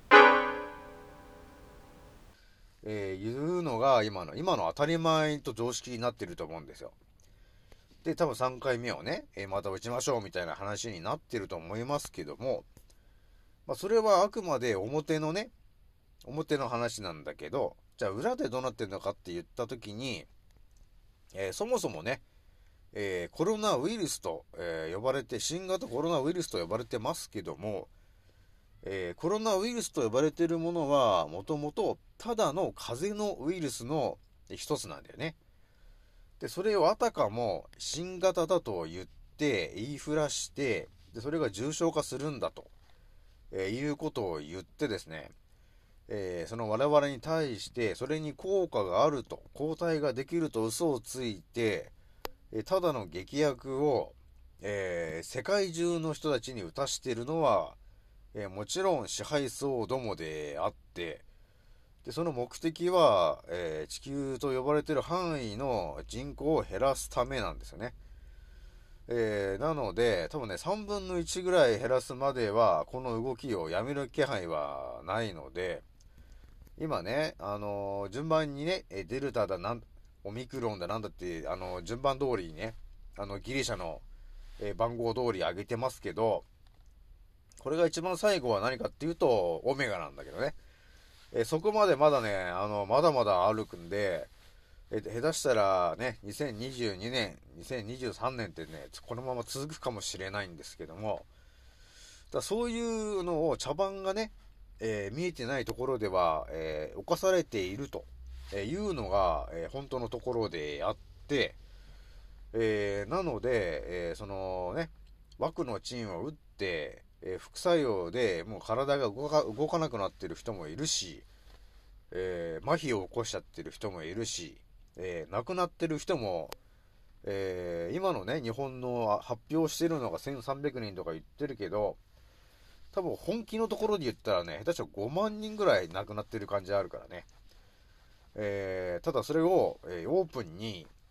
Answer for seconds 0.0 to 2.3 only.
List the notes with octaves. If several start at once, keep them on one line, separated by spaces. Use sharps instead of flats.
C4 D4 G#4 B4 C#5 G5